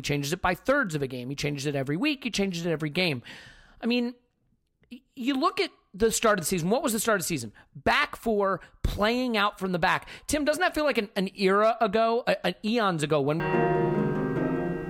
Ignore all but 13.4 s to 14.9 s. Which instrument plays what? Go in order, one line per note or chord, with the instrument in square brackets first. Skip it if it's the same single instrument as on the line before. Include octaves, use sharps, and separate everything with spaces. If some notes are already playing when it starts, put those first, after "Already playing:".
Already playing: [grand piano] D#3 F#3
[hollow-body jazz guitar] F3 A#3 F4
C#2
C#3 G#3
C3
F3 C4 D#4 A#4
F2